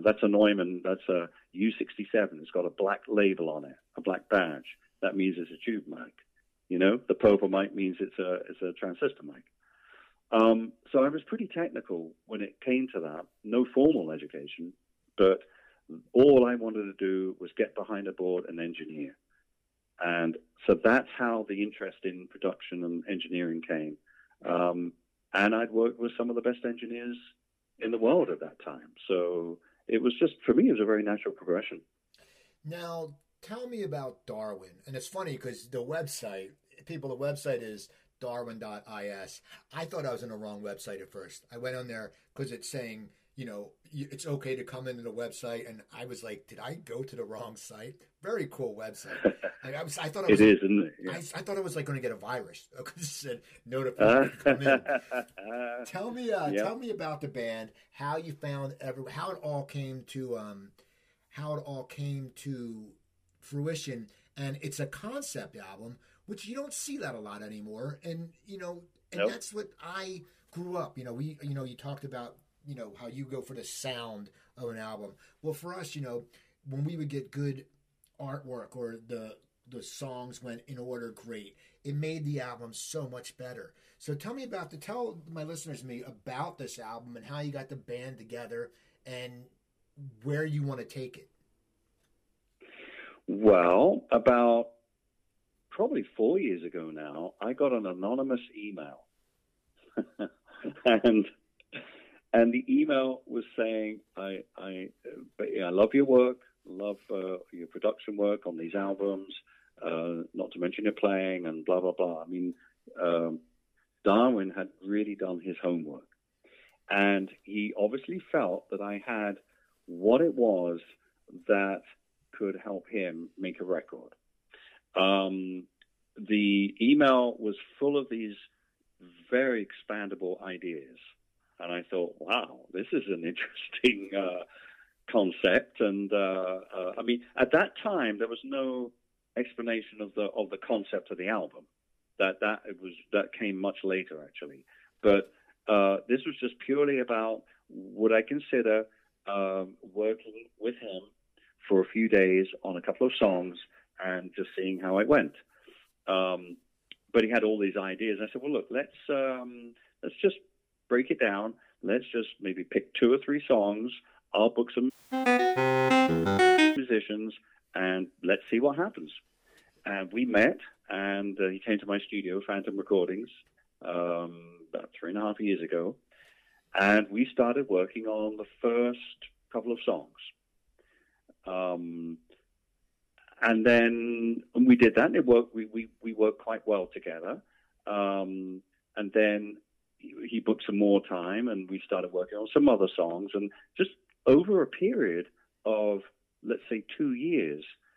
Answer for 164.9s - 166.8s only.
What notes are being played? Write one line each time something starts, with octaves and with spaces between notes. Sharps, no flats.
C4
B3
F#4
C3
C4
E2
G2
F#4
D#4